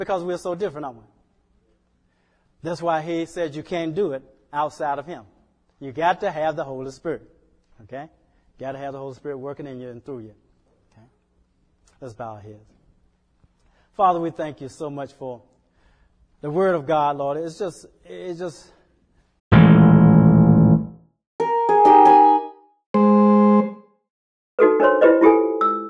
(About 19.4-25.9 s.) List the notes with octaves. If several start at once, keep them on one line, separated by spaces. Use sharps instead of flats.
D#1 A1 E3 G#3
A#4
G#4
D#4 G4 G5
G#5 B5
G#3 C5
D#4 F#4 A4 B4
D4 A#4 C5 C#5 C6
E4 F4 G4 B4 C5 D#5
E4 F4 G4 A4 G#5
E6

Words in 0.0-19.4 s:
Because we're so different, aren't we? That's why he said you can't do it outside of him. You got to have the Holy Spirit. Okay? You got to have the Holy Spirit working in you and through you. Okay? Let's bow our heads. Father, we thank you so much for the Word of God, Lord. It's just, it's just,